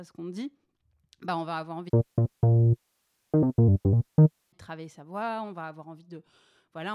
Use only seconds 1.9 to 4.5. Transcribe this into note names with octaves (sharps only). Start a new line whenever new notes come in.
A#2
A#2
A#2
D#3
C3
A#2
G2
G2
A#2
D#3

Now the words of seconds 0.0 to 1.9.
ce qu'on dit bah on va avoir envie